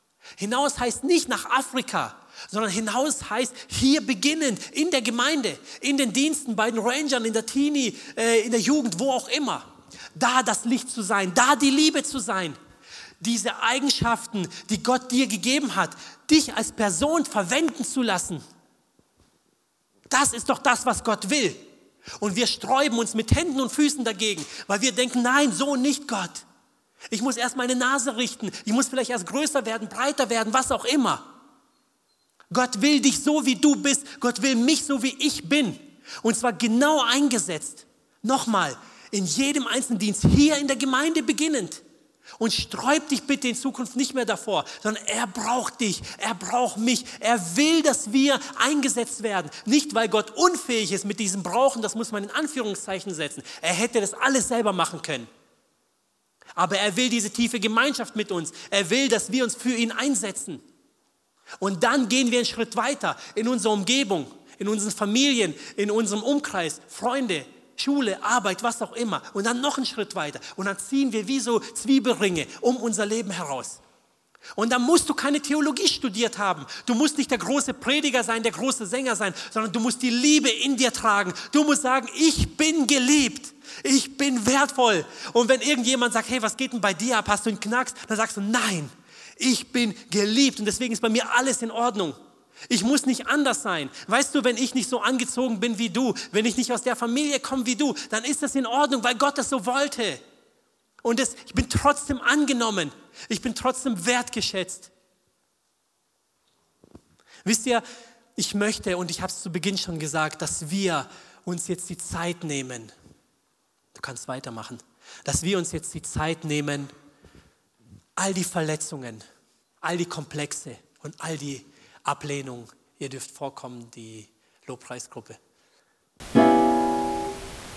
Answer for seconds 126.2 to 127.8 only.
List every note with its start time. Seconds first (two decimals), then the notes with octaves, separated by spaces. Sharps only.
126.35 B3 C#4 E4 G4 D5 F5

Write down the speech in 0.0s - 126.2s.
Hinaus heißt nicht nach Afrika, sondern hinaus heißt hier beginnend in der Gemeinde, in den Diensten, bei den Rangern, in der Teenie, äh, in der Jugend, wo auch immer. Da das Licht zu sein, da die Liebe zu sein. Diese Eigenschaften, die Gott dir gegeben hat, dich als Person verwenden zu lassen. Das ist doch das, was Gott will. Und wir sträuben uns mit Händen und Füßen dagegen, weil wir denken, nein, so nicht Gott. Ich muss erst meine Nase richten. Ich muss vielleicht erst größer werden, breiter werden, was auch immer. Gott will dich so, wie du bist. Gott will mich so, wie ich bin. Und zwar genau eingesetzt. Nochmal, in jedem einzelnen Dienst, hier in der Gemeinde beginnend. Und sträub dich bitte in Zukunft nicht mehr davor, sondern er braucht dich, er braucht mich, er will, dass wir eingesetzt werden. Nicht, weil Gott unfähig ist mit diesem Brauchen, das muss man in Anführungszeichen setzen. Er hätte das alles selber machen können. Aber er will diese tiefe Gemeinschaft mit uns. Er will, dass wir uns für ihn einsetzen. Und dann gehen wir einen Schritt weiter in unserer Umgebung, in unseren Familien, in unserem Umkreis, Freunde, Schule, Arbeit, was auch immer. Und dann noch einen Schritt weiter. Und dann ziehen wir wie so Zwiebelringe um unser Leben heraus. Und dann musst du keine Theologie studiert haben. Du musst nicht der große Prediger sein, der große Sänger sein, sondern du musst die Liebe in dir tragen. Du musst sagen, ich bin geliebt. Ich bin wertvoll. Und wenn irgendjemand sagt, hey, was geht denn bei dir ab? Hast du einen Knacks? Dann sagst du, nein, ich bin geliebt und deswegen ist bei mir alles in Ordnung. Ich muss nicht anders sein. Weißt du, wenn ich nicht so angezogen bin wie du, wenn ich nicht aus der Familie komme wie du, dann ist das in Ordnung, weil Gott das so wollte. Und das, ich bin trotzdem angenommen. Ich bin trotzdem wertgeschätzt. Wisst ihr, ich möchte, und ich habe es zu Beginn schon gesagt, dass wir uns jetzt die Zeit nehmen. Du kannst weitermachen. Dass wir uns jetzt die Zeit nehmen, all die Verletzungen, all die Komplexe und all die Ablehnung, ihr dürft vorkommen, die Lobpreisgruppe,